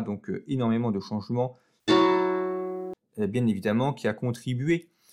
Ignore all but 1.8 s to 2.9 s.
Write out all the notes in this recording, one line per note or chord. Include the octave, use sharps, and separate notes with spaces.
F#3 E4 F#4 A5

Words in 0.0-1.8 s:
Donc énormément de changements,